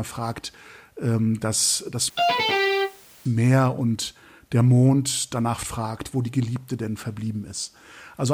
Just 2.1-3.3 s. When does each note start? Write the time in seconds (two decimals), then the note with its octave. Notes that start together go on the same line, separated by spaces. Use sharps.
2.19 F5
2.29 B4
2.39 A4
2.50 G4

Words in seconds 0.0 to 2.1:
fragt, ähm, dass das